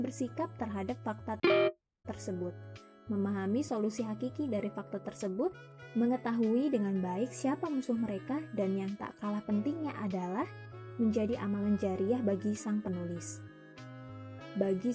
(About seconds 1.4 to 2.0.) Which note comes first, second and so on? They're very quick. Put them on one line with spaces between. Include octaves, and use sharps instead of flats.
F4 G4 D#5